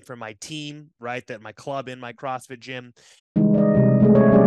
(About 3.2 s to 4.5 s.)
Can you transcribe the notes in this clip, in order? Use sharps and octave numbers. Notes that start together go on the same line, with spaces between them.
C#3 E3 G3 G#3 D#4
D5 D#5
C3 G3
G#3 A3 G#4
C4 C5 C#5
F#3 G3 B3 C#4 G#4 D5